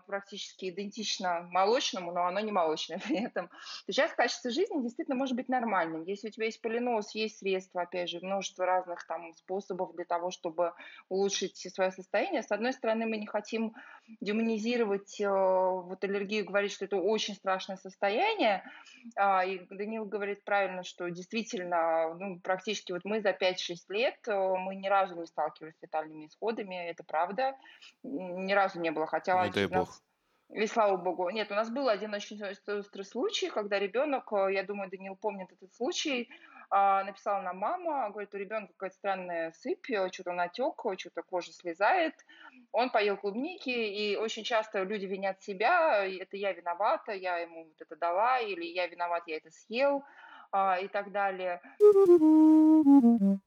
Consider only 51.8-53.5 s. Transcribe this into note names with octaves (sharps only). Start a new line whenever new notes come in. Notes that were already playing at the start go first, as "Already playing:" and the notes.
G#4
G4
F4
D#4
C#4
A#3
G3